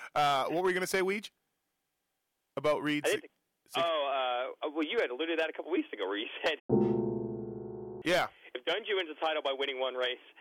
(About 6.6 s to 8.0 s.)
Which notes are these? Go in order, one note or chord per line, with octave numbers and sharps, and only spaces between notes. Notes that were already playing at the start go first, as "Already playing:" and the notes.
C#2 B2 A3